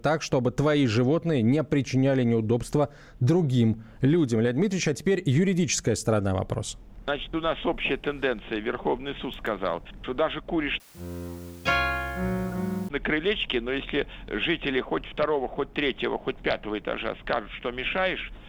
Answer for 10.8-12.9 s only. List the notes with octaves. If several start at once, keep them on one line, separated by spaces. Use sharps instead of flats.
F2
C2 F4 C#5 G#5
A#1 F#3
G#2 F#3